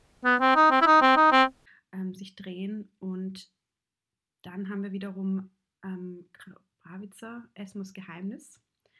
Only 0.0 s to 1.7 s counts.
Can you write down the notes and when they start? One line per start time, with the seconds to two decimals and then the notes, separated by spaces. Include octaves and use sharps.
0.24 B3
0.40 C4
0.56 D#4
0.71 C4
0.81 E4
0.86 D#4
1.02 C4
1.16 D#4
1.32 C4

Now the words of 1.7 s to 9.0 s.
ähm, sich drehen. Und dann haben wir wiederum ähm, Pravitzer, Esmos Geheimnis.